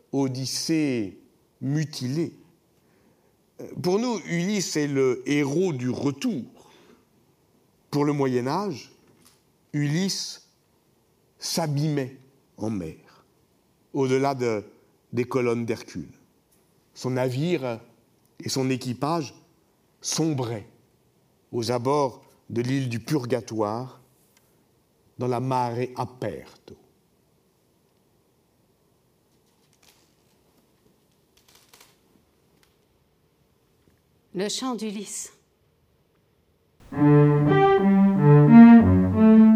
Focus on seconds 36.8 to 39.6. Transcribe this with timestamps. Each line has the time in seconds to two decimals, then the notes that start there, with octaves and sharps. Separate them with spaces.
36.94 D3
37.49 G4
37.81 G3
38.18 D3
38.49 A#3
38.84 F#2
39.16 A3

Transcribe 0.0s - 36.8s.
Odyssée mutilée. Pour nous, Ulysse est le héros du retour. Pour le Moyen Âge, Ulysse s'abîmait en mer, au-delà de, des colonnes d'Hercule. Son navire et son équipage sombraient aux abords de l'île du Purgatoire, dans la mare aperto. Le chant d'Ulysse.